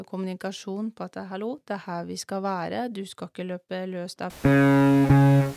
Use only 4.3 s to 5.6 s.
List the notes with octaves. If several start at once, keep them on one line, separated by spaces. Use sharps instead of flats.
C#3
C#3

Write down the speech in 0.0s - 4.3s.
kommunikasjon på at 'hallo, det er her vi skal være', du skal ikke løpe løs der